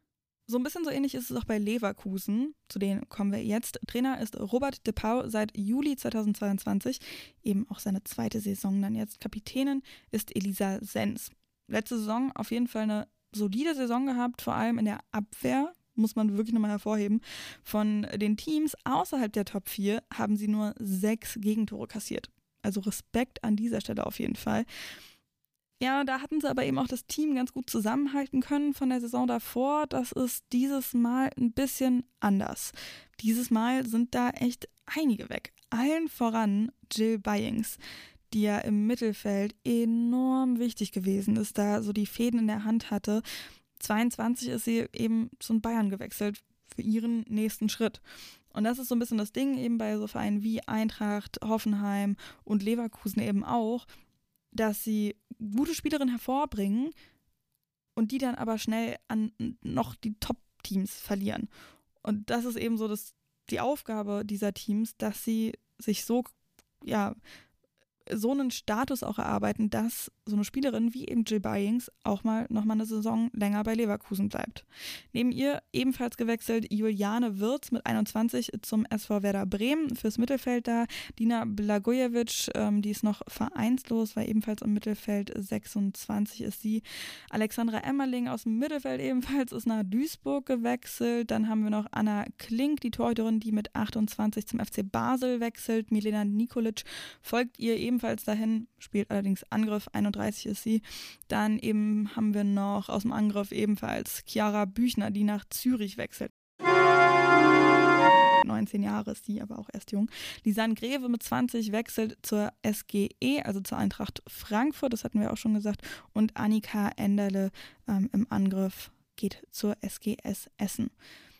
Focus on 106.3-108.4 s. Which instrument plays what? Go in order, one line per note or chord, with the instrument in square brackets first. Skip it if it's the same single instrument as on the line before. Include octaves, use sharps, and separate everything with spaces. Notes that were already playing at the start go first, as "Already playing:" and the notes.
[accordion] C#3 F4 F5 [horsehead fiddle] F#4
[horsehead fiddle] D#4 F#4
C#5 A#5